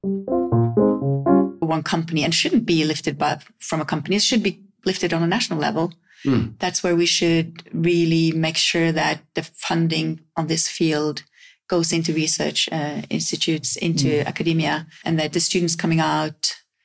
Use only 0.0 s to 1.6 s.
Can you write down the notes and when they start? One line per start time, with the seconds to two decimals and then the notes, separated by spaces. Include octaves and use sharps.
0.04 G3
0.28 C4 F4
0.52 A#2
0.77 G#3 C4 D#4
1.01 C#3
1.26 G3 C#4 F4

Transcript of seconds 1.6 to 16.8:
one company and shouldn't be lifted by, from a company. It should be lifted on a national level. Mm. That's where we should really make sure that the funding on this field goes into research uh, institutes, into mm. academia, and that the students coming out